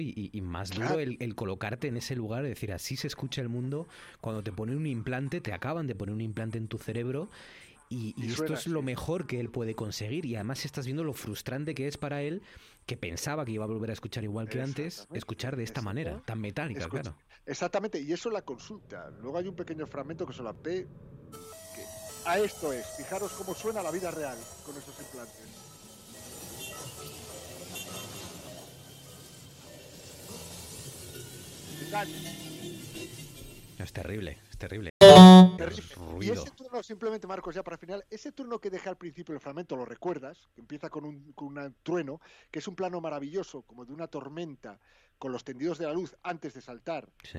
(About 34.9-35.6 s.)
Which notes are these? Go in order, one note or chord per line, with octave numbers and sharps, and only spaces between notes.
G3
D3
F#3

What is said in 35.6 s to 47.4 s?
Terrible. es Y ruido. ese turno, simplemente Marcos, ya para final, ese turno que deja al principio el fragmento, lo recuerdas, que empieza con un, con un trueno, que es un plano maravilloso, como de una tormenta, con los tendidos de la luz antes de saltar Sí.